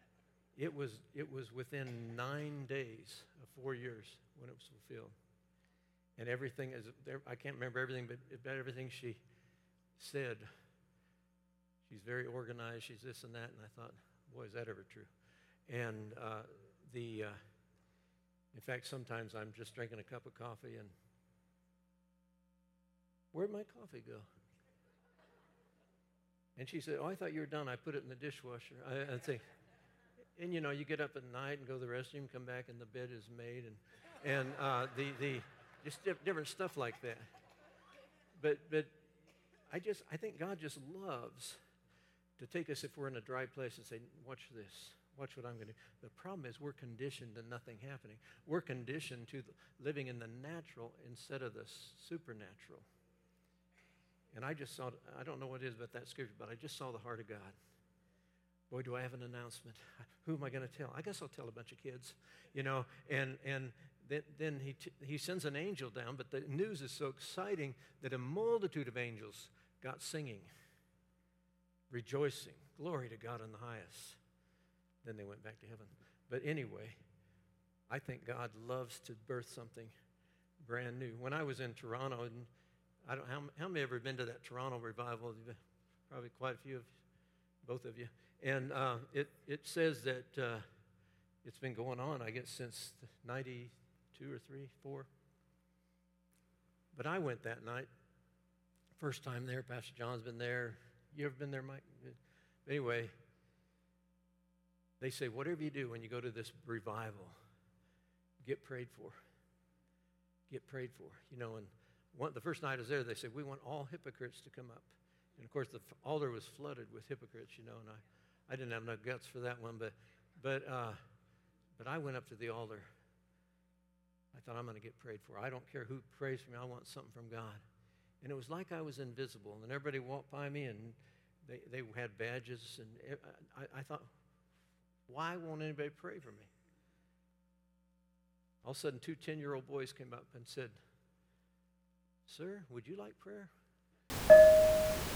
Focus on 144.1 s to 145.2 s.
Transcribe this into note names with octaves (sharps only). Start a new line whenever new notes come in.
D#5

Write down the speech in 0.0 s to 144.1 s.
it, was, it was within nine days of four years when it was fulfilled. And everything is, I can't remember everything, but about everything she said, she's very organized, she's this and that. And I thought, boy, is that ever true? And uh, the, uh, in fact, sometimes I'm just drinking a cup of coffee and where'd my coffee go? And she said, Oh, I thought you were done. I put it in the dishwasher. I, I think, and you know, you get up at night and go to the restroom, come back, and the bed is made, and, and uh, the, the, just different stuff like that. But, but I just, I think God just loves to take us if we're in a dry place and say, Watch this. Watch what I'm going to do. The problem is we're conditioned to nothing happening. We're conditioned to living in the natural instead of the supernatural. And I just saw, I don't know what it is about that scripture, but I just saw the heart of God. Boy, do I have an announcement. Who am I going to tell? I guess I'll tell a bunch of kids, you know. And, and then, then he, t- he sends an angel down, but the news is so exciting that a multitude of angels got singing, rejoicing. Glory to God in the highest. Then they went back to heaven. But anyway, I think God loves to birth something brand new. When I was in Toronto, and I don't how, how many ever been to that Toronto revival? Probably quite a few of both of you. And uh, it, it says that uh, it's been going on, I guess, since 92 or 3, 4. But I went that night. First time there. Pastor John's been there. You ever been there, Mike? Anyway, they say, whatever you do when you go to this revival, get prayed for. Get prayed for. You know, and one, the first night I was there, they said, we want all hypocrites to come up. And of course, the altar was flooded with hypocrites, you know, and I, I didn't have no guts for that one, but, but, uh, but I went up to the altar. I thought, I'm going to get prayed for. I don't care who prays for me, I want something from God. And it was like I was invisible. And everybody walked by me and they, they had badges. And I, I thought, why won't anybody pray for me? All of a sudden, two 10 year old boys came up and said, Sir, would you like prayer?